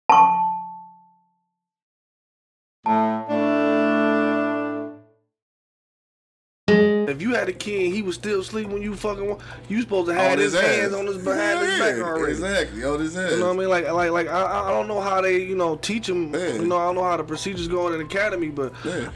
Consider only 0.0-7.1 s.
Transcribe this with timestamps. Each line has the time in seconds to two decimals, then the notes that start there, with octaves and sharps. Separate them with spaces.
0.09 A5 C#6
2.86 A2 A5
3.28 A2 A3 D4
6.68 G#3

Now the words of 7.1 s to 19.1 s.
If you had a kid, and he was still asleep when you fucking. You supposed to have his, his hands on his behind his back already. Exactly. On his ass. You know what I mean? Like, like, like I- I, don't know how they, you know, teach them. Yeah. You know, I don't know how the procedures go in the academy, but Yeah.